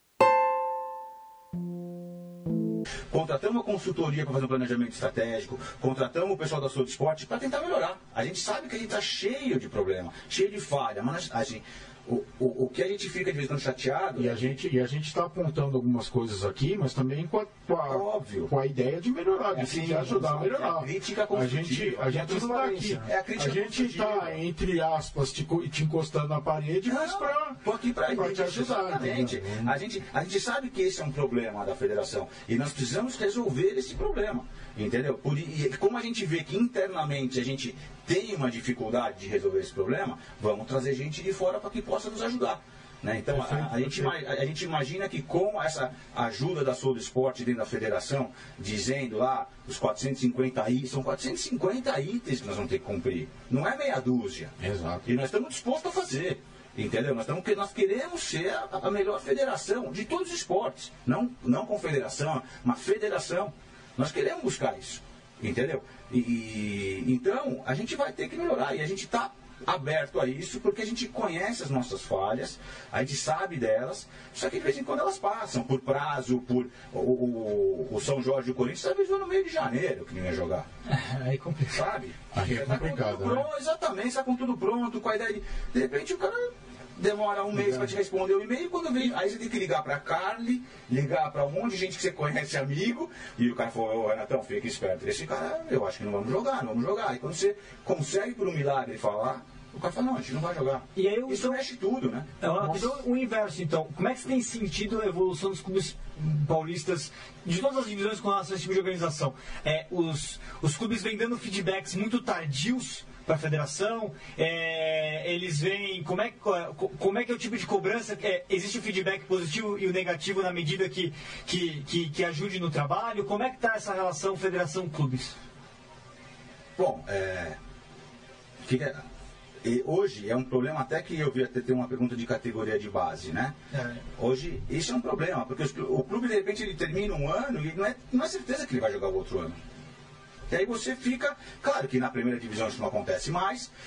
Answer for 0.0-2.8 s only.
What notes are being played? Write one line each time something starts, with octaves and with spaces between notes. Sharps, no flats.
C5 A5
F3
E3 A3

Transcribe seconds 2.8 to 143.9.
contratando uma consultoria para fazer um planejamento estratégico, contratamos o pessoal da Saúde Esporte para tentar melhorar. A gente sabe que a gente está cheio de problema, cheio de falha, mas a gente, o, o, o que a gente fica de vez em quando chateado E a gente e a gente está apontando algumas coisas aqui, mas também com a, com a, Óbvio. com a ideia de melhorar, de, É, de ajudar a é a melhorar. crítica a gente é a a gente não está aqui. É a crítica a gente está entre aspas te, te encostando na parede, mas para para te ajudar. Exatamente. A gente, a gente sabe que esse é um problema da federação e nós precisamos resolver esse problema. Entendeu? Por, e como a gente vê que internamente a gente tem uma dificuldade de resolver esse problema, vamos trazer gente de fora para que possa nos ajudar. Né? Então, a, a gente, a gente imagina que com essa ajuda da Soul Esporte dentro da federação, dizendo lá os 450 itens, são 450 itens que nós vamos ter que cumprir. Não é meia dúzia. Exato. E nós estamos dispostos a fazer. Entendeu? Nós, estamos, que- nós queremos ser a, a melhor federação de todos os esportes. Não, não confederação, mas federação. Nós queremos buscar isso. Entendeu? E, e- então, a gente vai ter que melhorar. E a gente está aberto a isso porque a gente conhece as nossas falhas, a gente sabe delas, só que de vez em quando elas passam por prazo, por o, o- o São Jorge e o Corinthians avisou no meio de janeiro que não ia jogar Aí complica. sabe? Aí é Você tá com complicado, tudo né? pronto, Exatamente, está com tudo pronto, com a ideia de. De repente o cara demora um mês para te responder o e-mail, quando vem, aí você tem que ligar para Carly, ligar para um monte de gente que você conhece, amigo, e o cara falou, ô Renatão, fica esperto. Esse cara, eu acho que não vamos jogar, não vamos jogar. E quando você consegue por um milagre falar, o cara fala, não, a gente não vai jogar. E aí Isso mexe tudo, né? É questão o inverso, então. Como é que você tem sentido a evolução dos clubes paulistas, de todas as divisões com relação a esse tipo de organização? É, os, os clubes vêm dando feedbacks muito tardios para a federação, é, eles veem como é, como é que é o tipo de cobrança, é, existe o feedback positivo e o negativo na medida que, que, que, que ajude no trabalho, como é que está essa relação federação-clubes? Bom, é, fica- hoje é um problema até que eu vi até ter uma pergunta de categoria de base, né? É. Hoje isso é um problema, porque o clube de repente ele termina um ano e não é, não é certeza que ele vai jogar o outro ano. E aí você fica, claro que na primeira divisão isso não acontece mais,